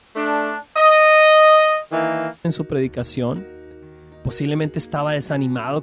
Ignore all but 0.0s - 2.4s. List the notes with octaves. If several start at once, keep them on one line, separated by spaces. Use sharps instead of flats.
A3 D4
D#5
D#3 E3 A#3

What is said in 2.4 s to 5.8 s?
en su predicación Posiblemente estaba desanimado